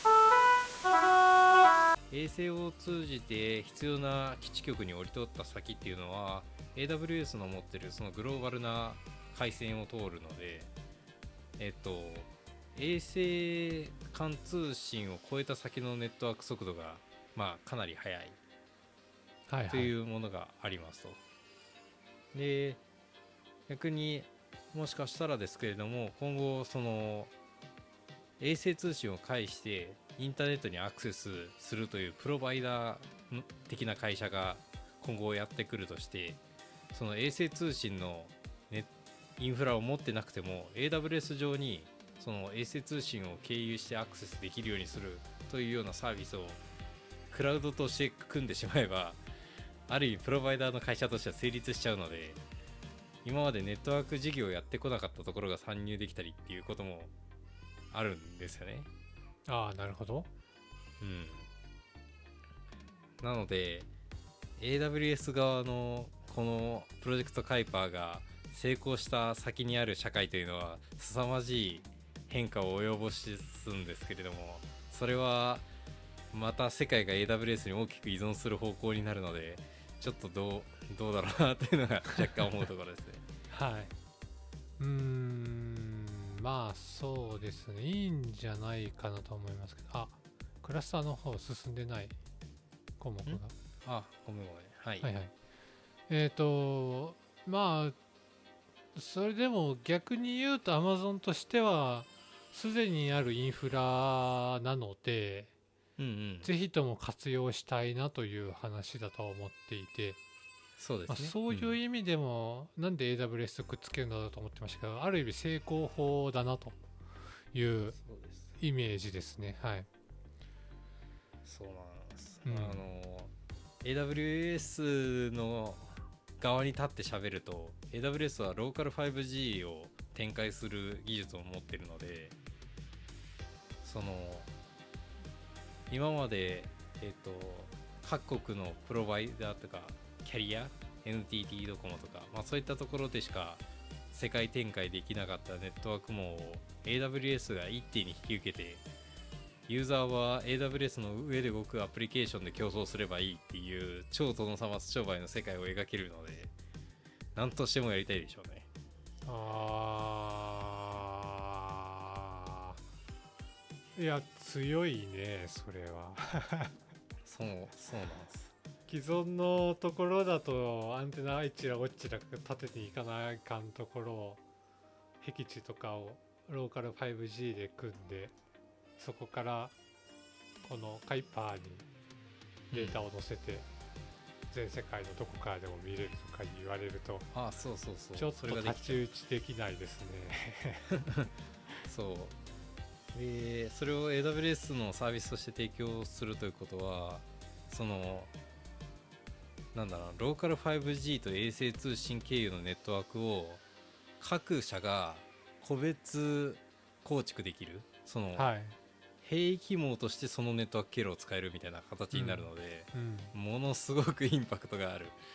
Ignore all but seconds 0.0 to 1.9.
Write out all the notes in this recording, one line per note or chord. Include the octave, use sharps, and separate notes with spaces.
A4
B4
F#4
E4
F#4
F#4
E4